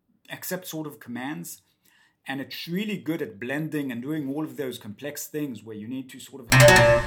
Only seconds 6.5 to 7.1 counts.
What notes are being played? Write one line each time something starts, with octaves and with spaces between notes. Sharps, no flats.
C3
D3
F#3
A#2